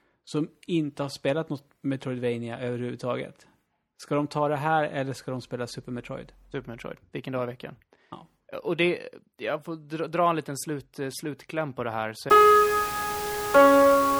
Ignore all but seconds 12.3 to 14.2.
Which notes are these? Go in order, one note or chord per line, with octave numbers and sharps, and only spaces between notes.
G#4
C#4